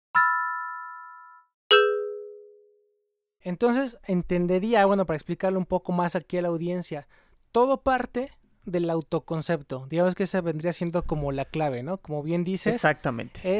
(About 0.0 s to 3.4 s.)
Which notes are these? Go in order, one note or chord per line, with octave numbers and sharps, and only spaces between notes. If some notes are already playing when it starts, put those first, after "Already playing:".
B5 E6 F6 A6
G#4 B4 E6 G6 E7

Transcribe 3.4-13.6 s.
Entonces entendería, bueno, para explicarlo un poco más aquí a la audiencia, todo parte del autoconcepto. Digamos que esa vendría siendo como la clave, ¿no? Como bien dices. Exactamente.